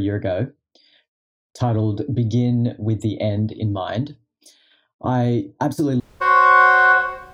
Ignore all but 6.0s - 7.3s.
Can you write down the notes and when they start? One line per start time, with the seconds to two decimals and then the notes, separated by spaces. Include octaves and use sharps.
6.21 F#4 C5 C#5 F#5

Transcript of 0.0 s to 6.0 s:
year ago, titled "Begin with the End in Mind." I absolutely